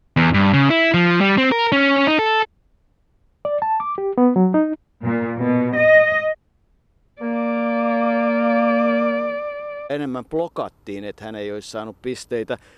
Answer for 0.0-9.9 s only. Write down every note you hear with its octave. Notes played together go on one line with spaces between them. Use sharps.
E2
G2
C#3
E4
F3
G3
C4
A#4
C#4
D#4
A4
D5
A5
D6
G4
B3
F#3
D#4
A#2
B2
D#5
A#3 D5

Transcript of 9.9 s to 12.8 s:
enemmän blokattiin, että hän ei olisi saanut pisteitä.